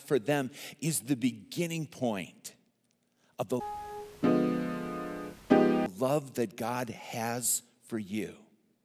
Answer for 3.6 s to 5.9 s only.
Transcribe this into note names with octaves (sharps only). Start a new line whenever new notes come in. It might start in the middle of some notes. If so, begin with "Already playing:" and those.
Already playing: G#4
D3 F3 G#3 B3
F3 G#3 B3 D#4 G4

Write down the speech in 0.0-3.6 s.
for them is the beginning point of the